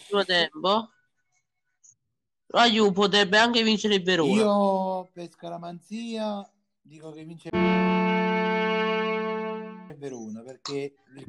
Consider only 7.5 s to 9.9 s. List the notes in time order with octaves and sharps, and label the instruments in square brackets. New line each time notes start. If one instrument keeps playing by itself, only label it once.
[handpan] F#3 F4 [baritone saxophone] A3